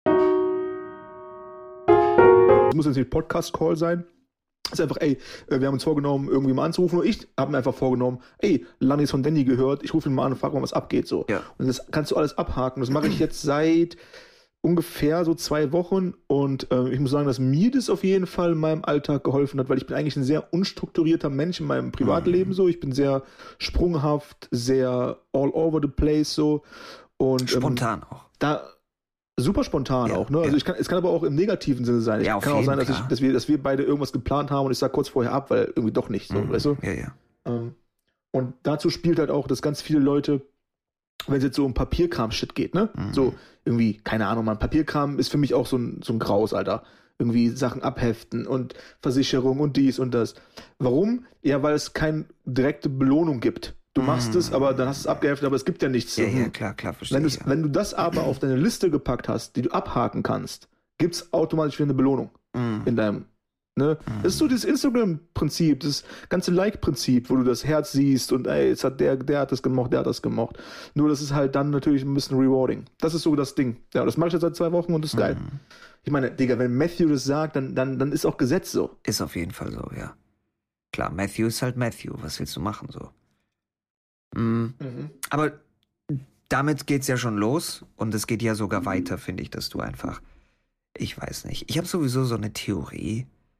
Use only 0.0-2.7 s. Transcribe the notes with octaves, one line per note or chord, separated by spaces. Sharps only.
D#4 F#4
F4 G#4
F#4 A#4
G#4 C5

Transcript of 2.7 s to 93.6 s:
Es muss jetzt nicht Podcast-Call sein. Es ist einfach, ey, äh, wir haben uns vorgenommen, irgendwie mal anzurufen. Und ich habe mir einfach vorgenommen, ey, Lannis von Danny gehört. Ich rufe ihn mal an und frage mal, was abgeht. So. Ja. Und das kannst du alles abhaken. Das mache ich jetzt seit ungefähr so zwei Wochen. Und äh, ich muss sagen, dass mir das auf jeden Fall in meinem Alltag geholfen hat, weil ich bin eigentlich ein sehr unstrukturierter Mensch in meinem Privatleben so. Ich bin sehr sprunghaft, sehr all over the place so. Und, ähm, Spontan auch. da super spontan Ja, auch, ne? Also ja. ich kann, es kann aber auch im negativen Sinne sein. Ja, Es kann auch sein, dass, ich, dass, wir, dass wir beide irgendwas geplant haben und ich sag kurz vorher ab, weil irgendwie doch nicht so, Mhm. weißt du? Ja, ja. Ähm, und dazu spielt halt auch, dass ganz viele Leute, wenn es jetzt so um Papierkram-Shit geht, ne? Mhm. So irgendwie, keine Ahnung, man, Papierkram ist für mich auch so ein, so ein Graus, Alter. Irgendwie Sachen abheften und Versicherung und dies und das. Warum? Ja, weil es keine direkte Belohnung gibt. Du machst Mhm. es, aber dann hast du es abgeheftet, aber es gibt ja nichts. Ja, ja, klar, klar, verstehe Wenn, Ja. wenn du das aber auf deine Liste gepackt hast, die du abhaken kannst, gibt's automatisch wieder eine Belohnung Mhm. in deinem. Ne? Das ist so dieses Instagram-Prinzip, das ganze Like-Prinzip, wo du das Herz siehst und ey, jetzt hat der, der hat das gemocht, der hat das gemocht. Nur das ist halt dann natürlich ein bisschen rewarding. Das ist so das Ding. Ja, das mache ich jetzt seit zwei Wochen und das ist geil. Mhm. Ich meine, Digga, wenn Matthew das sagt, dann, dann, dann ist auch Gesetz so. Ist auf jeden Fall so, ja. Klar, Matthew ist halt Matthew. Was willst du machen so? Mhm. Aber damit geht's ja schon los und es geht ja sogar weiter, finde ich, dass du einfach, ich weiß nicht. Ich habe sowieso so eine Theorie,